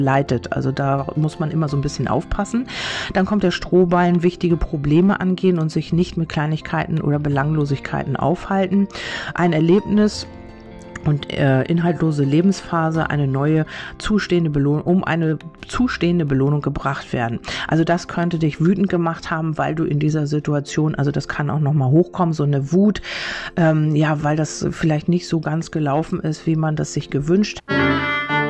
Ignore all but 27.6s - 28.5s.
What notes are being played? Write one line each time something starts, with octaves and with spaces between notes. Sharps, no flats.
F2 C#3 G3 C#4
D4
E4
D4
D3 A3 D4